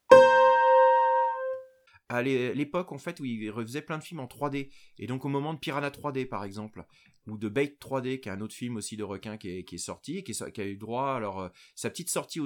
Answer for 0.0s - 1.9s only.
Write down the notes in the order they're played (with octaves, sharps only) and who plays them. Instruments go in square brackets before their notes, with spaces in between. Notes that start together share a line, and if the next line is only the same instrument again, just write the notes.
[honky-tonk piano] C5 [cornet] A#5